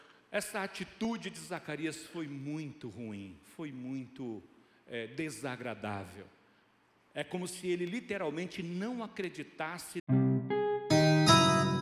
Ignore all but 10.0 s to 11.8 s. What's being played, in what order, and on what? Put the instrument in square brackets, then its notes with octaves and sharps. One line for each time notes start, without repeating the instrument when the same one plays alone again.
[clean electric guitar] C3 G3
G#4
[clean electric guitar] D#3 G4 [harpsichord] D#4
[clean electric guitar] G2 C#3 F#3 [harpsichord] E4 A#5 D#6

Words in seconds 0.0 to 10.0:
essa atitude de Zacarias foi muito ruim, foi muito é, desagradável. É como se ele literalmente não acreditasse